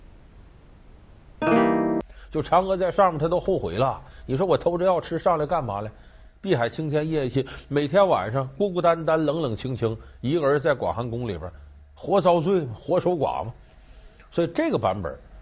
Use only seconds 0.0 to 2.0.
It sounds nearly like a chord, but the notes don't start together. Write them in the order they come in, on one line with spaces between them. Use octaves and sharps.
D#4 E3 A#3 G3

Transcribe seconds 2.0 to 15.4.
就嫦娥在上面，她都后悔了。你说我偷着药吃上来干嘛来？碧海青天夜夜心，每天晚上孤孤单单、冷冷清清，一个人在广寒宫里边，活遭罪，活守寡嘛。所以这个版本